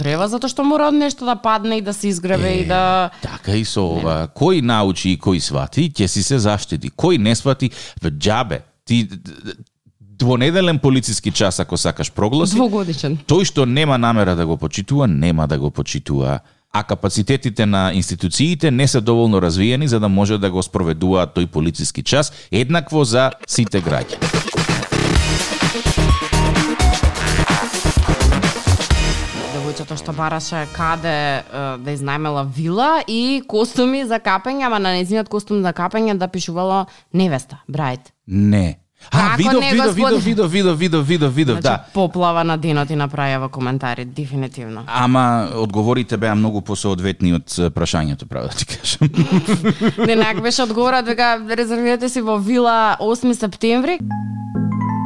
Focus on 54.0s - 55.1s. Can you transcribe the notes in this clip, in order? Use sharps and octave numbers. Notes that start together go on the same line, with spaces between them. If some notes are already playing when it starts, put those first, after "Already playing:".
Already playing: A2 G#3 B3
G#5
A2 E3 G#3 B3
C6
B5
A5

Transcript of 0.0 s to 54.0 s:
трева, затоа што мора од нешто да падне и да се изгребе и да... Така и со ова. Кој научи и кој свати, ќе си се заштити. Кој не свати, в џабе. Ти двонеделен полициски час ако сакаш прогласи, Двогодишен. тој што нема намера да го почитува, нема да го почитува. А капацитетите на институциите не се доволно развиени за да може да го спроведуваат тој полициски час еднакво за сите граѓани. Девојчето што бараше каде да изнајмела вила и костуми за капење, ама на незиниот костум за капење да пишувало невеста, брајт. Не. А, видов, не, видов, видов, видов, видов, видов, видов, видов, Значи, да. поплава на денот и направи во коментари, дефинитивно. Ама одговорите беа многу посоодветни од прашањето, право да ти кажам. Не, нак беше одговорат века резервирате си во вила 8 септември,